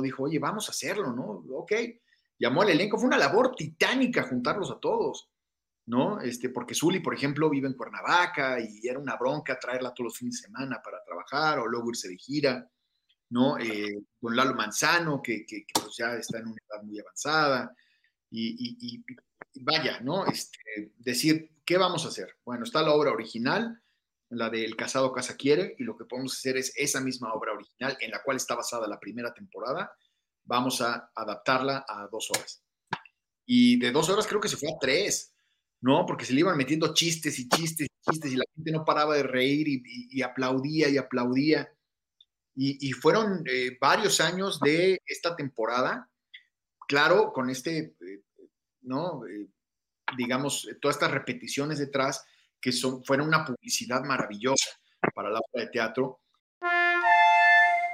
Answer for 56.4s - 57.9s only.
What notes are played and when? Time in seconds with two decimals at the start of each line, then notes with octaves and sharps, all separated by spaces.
56.63 F4
57.04 F5 A5